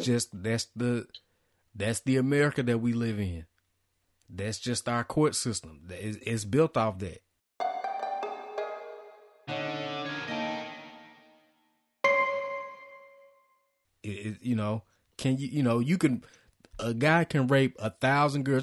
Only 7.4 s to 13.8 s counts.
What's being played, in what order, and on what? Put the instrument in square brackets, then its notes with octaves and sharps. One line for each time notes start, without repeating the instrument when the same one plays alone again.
[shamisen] F5 F#5
G5
D5 G5
G#4
G#4 A#4 D#5
[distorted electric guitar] D3 [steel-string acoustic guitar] C#4 D#4 F#5
[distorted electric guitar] A#4 C#5
[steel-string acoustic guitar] A#3 D#4 A4 [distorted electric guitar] D#5 G5
[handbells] C#5 C6 C7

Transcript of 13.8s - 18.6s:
It, it, you know, can you you know you can a guy can rape a thousand girls.